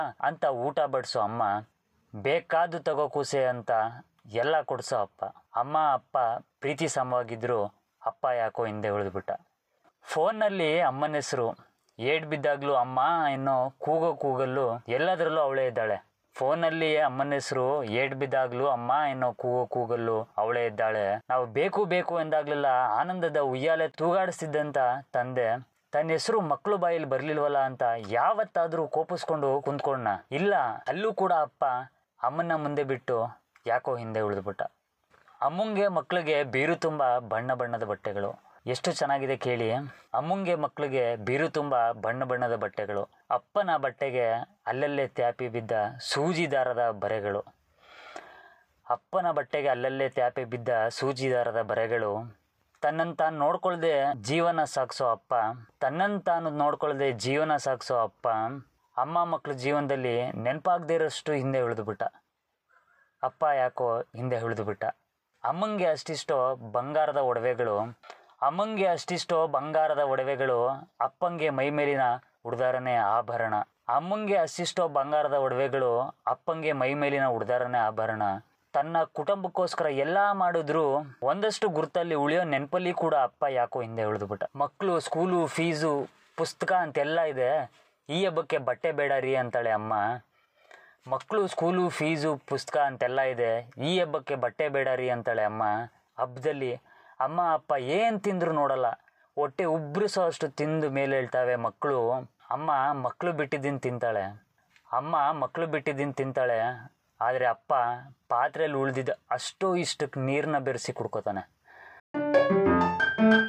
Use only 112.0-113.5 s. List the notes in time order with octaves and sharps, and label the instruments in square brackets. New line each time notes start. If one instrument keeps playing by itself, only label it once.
[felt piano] D4
C#5
G3
F2
A5
G6
A3
G6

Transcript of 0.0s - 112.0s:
ಅಂತ ಊಟ ಬಡಿಸೋ ಅಮ್ಮ, ಬೇಕಾದ್ದು ತಗೋ ಕೂಸೆ ಅಂತ ಎಲ್ಲ ಕೊಡ್ಸೋ ಅಪ್ಪ. ಅಮ್ಮ, ಅಪ್ಪ ಪ್ರೀತಿ ಸಮವಾಗಿದ್ರು, ಅಪ್ಪ ಯಾಕೋ ಹಿಂದೆ ಉಳಿದ್ಬಿಟ್ಟ ಫೋನ್ನಲ್ಲಿ ಅಮ್ಮನ ಹೆಸರು ಏಟ್ ಬಿದ್ದಾಗ್ಲೂ ಅಮ್ಮ ಎನ್ನೋ ಕೂಗೋ ಕೂಗಲ್ಲು ಎಲ್ಲದರಲ್ಲೂ ಅವಳೇ ಇದ್ದಾಳೆ. ಫೋನಲ್ಲಿ ಅಮ್ಮನ ಹೆಸರು ಏಟ್ ಬಿದ್ದಾಗ್ಲೂ ಅಮ್ಮ ಏನೋ ಕೂಗೋ ಕೂಗಲ್ಲು ಅವಳೇ ಇದ್ದಾಳೆ. ನಾವು ಬೇಕು ಬೇಕು ಎಂದಾಗ್ಲೆಲ್ಲ ಆನಂದದ ಉಯ್ಯಾಲೆ ತೂಗಾಡಿಸ್ತಿದ್ದಂತ ತಂದೆ, ತನ್ನ ಹೆಸರು ಮಕ್ಕಳು ಬಾಯಲ್ಲಿ ಬರ್ಲಿಲ್ವಲ್ಲ ಅಂತ ಯಾವತ್ತಾದರೂ ಕೋಪಿಸ್ಕೊಂಡು ಕುಂತ್ಕೊಂಡ ಇಲ್ಲ, ಅಲ್ಲೂ ಕೂಡ ಅಪ್ಪ ಅಮ್ಮನ ಮುಂದೆ ಬಿಟ್ಟು ಯಾಕೋ ಹಿಂದೆ ಉಳಿದ್ಬಿಟ್ಟ. ಅಮ್ಮಂಗೆ ಮಕ್ಕಳಿಗೆ ಬೀರು ತುಂಬ ಬಣ್ಣ ಬಣ್ಣದ ಬಟ್ಟೆಗಳು. ಎಷ್ಟು ಚೆನ್ನಾಗಿದೆ ಕೇಳಿ. ಅಮ್ಮಂಗೆ ಮಕ್ಕಳಿಗೆ ಬೀರು ತುಂಬ ಬಣ್ಣ ಬಣ್ಣದ ಬಟ್ಟೆಗಳು. ಅಪ್ಪನ ಬಟ್ಟೆಗೆ ಅಲ್ಲಲ್ಲೇ ತ್ಯಾಪಿ ಬಿದ್ದ ಸೂಜಿದಾರದ ಬರೆಗಳು. ಅಪ್ಪನ ಬಟ್ಟೆಗೆ ಅಲ್ಲಲ್ಲೇ ತ್ಯಾಪಿ ಬಿದ್ದ ಸೂಜಿದಾರದ ಬರೆಗಳು. ತನ್ನಂತಾನು ನೋಡ್ಕೊಳ್ದೆ ಜೀವನ ಸಾಗಿಸೋ ಅಪ್ಪ. ತನ್ನಂತಾನು ನೋಡ್ಕೊಳ್ಳದೆ ನೋಡ್ಕೊಳ್ದೆ ಜೀವನ ಸಾಗಿಸೋ ಅಪ್ಪ. ಅಮ್ಮ ಮಕ್ಕಳ ಜೀವನದಲ್ಲಿ ನೆನಪಾಗದೇ ಇರೋಷ್ಟು ಹಿಂದೆ ಉಳಿದುಬಿಟ್ಟ. ಅಪ್ಪ ಯಾಕೋ ಹಿಂದೆ ಉಳಿದುಬಿಟ್ಟ. ಅಮ್ಮಂಗೆ ಅಷ್ಟಿಷ್ಟೋ ಬಂಗಾರದ ಒಡವೆಗಳು. ಅಮ್ಮಂಗೆ ಅಷ್ಟಿಷ್ಟೋ ಬಂಗಾರದ ಒಡವೆಗಳು ಅಪ್ಪಂಗೆ ಮೈಮೇಲಿನ ಉಡ್ದಾರನೇ ಆಭರಣ. ಅಮ್ಮಂಗೆ ಅಷ್ಟಿಷ್ಟೋ ಬಂಗಾರದ ಒಡವೆಗಳು ಅಪ್ಪಂಗೆ ಮೈಮೇಲಿನ ಉಡ್ದಾರನೇ ಆಭರಣ. ತನ್ನ ಕುಟುಂಬಕ್ಕೋಸ್ಕರ ಎಲ್ಲ ಮಾಡಿದ್ರು ಒಂದಷ್ಟು ಗುರುತಲ್ಲಿ ಉಳಿಯೋ ನೆನಪಲ್ಲಿ ಕೂಡ ಅಪ್ಪ ಯಾಕೋ ಹಿಂದೆ ಉಳಿದ್ಬಿಟ್ಟ. ಮಕ್ಕಳು ಸ್ಕೂಲು, ಫೀಸು, ಪುಸ್ತಕ ಅಂತೆಲ್ಲ ಇದೆ. ಈ ಹಬ್ಬಕ್ಕೆ ಬಟ್ಟೆ ಬೇಡ ರೀ ಅಂತಾಳೆ ಅಮ್ಮ. ಮಕ್ಕಳು ಸ್ಕೂಲು, ಫೀಸು, ಪುಸ್ತಕ ಅಂತೆಲ್ಲ ಇದೆ. ಈ ಹಬ್ಬಕ್ಕೆ ಬಟ್ಟೆ ಬೇಡ ರೀ ಅಂತಾಳೆ ಅಮ್ಮ. ಹಬ್ಬದಲ್ಲಿ ಅಮ್ಮ, ಅಪ್ಪ ಏನು ತಿಂದ್ರು ನೋಡಲ್ಲ. ಹೊಟ್ಟೆ ಉಬ್ರಿಸೋ ಅಷ್ಟು ತಿಂದು ಮೇಲೆ ಹೇಳ್ತಾವೆ ಮಕ್ಕಳು. ಅಮ್ಮ ಮಕ್ಕಳು ಬಿಟ್ಟಿದ್ದೀನಿ ತಿಂತಾಳೆ. ಅಮ್ಮ ಮಕ್ಕಳು ಬಿಟ್ಟಿದ್ದೀನಿ ತಿಂತಾಳೆ. ಆದರೆ ಅಪ್ಪ ಪಾತ್ರೆಯಲ್ಲಿ ಉಳಿದಿದ್ದ ಅಷ್ಟು ಇಷ್ಟಕ್ಕೆ ನೀರನ್ನ ಬೆರೆಸಿ ಕುಡ್ಕೋತಾನೆ.